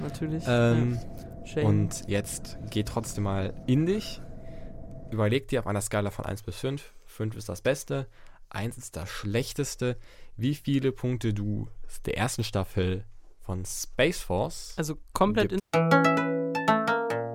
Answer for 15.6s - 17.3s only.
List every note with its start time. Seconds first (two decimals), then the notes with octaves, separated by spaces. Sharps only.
15.73 E3
15.91 C#4
16.04 E5
16.17 B4
16.55 A5
16.68 A3
16.87 A#3
17.10 A#2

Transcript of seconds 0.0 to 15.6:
Natürlich. Ähm, ja. Und jetzt geh trotzdem mal in dich. Überleg dir auf einer Skala von 1 bis 5. 5 ist das Beste, 1 ist das Schlechteste. Wie viele Punkte du der ersten Staffel von Space Force also komplett gibt.